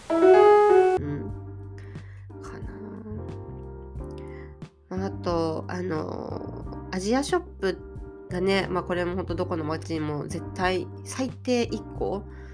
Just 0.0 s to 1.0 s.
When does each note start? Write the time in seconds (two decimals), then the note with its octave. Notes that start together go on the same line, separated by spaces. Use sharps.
0.10 E4
0.22 F#4
0.34 G#4
0.69 F#4